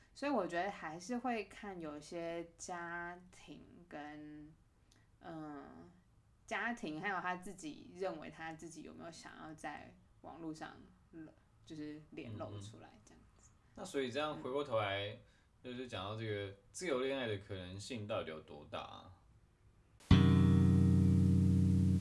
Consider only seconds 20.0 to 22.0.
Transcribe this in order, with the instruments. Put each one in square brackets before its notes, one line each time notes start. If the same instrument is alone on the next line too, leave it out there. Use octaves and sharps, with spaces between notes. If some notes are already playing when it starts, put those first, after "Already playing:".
[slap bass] F#2 C3 D#3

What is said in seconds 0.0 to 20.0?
所以我觉得还是会看有些家庭跟嗯家庭，还有他自己认为他自己有没有想要在网络上就是脸露出来这样子。那所以这样回过头来，就是讲到这个自由恋爱的可能性到底有多大？